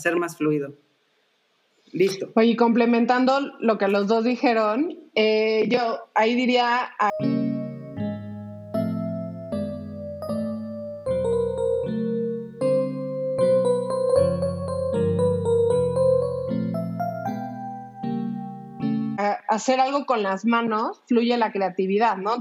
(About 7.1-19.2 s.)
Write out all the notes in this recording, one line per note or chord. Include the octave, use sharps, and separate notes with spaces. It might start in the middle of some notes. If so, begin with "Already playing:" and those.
Already playing: D#5
C#3 E3 G3 A#3 C#4
G#2 E3 G#3
A2 F3 A3 C4 E5
F#2 D#3 G#3 B3 D5
D#5
G#2 E3 A3 D5
E2 B2 F#3 C5
A#4
B4
A#4
C#3 F#3 A3
D3 G3 C4 C5
B2 F#3 B3 C5
B4
C5
C5
F#2 C#3 F3 C#5
C#5
C5
G2 D3 F3 G#3 A#4
B4
A#4
F2 C3 F3 B4
C5
C#5
A#2 F3 A3 C4
E5
F5
B2 G#3 B3 G5
C#3 E3 G3 A#3
C#3 E3 A3 C#4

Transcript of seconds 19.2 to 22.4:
hacer algo con las manos fluye la creatividad, ¿no?